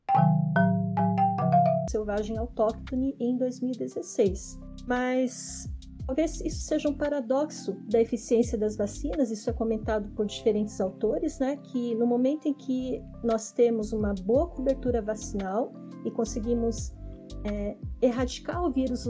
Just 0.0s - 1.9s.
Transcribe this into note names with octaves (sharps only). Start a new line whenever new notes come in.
G5
C3 D#3 F#3 G#5
A2 F#3
A2 F#3 G#5
G5
C#3 F3 F#5
F5
E5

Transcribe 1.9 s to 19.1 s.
selvagem autóctone em 2016. Mas Talvez isso seja um paradoxo da eficiência das vacinas, isso é comentado por diferentes autores, né? Que no momento em que nós temos uma boa cobertura vacinal e conseguimos é, erradicar o vírus do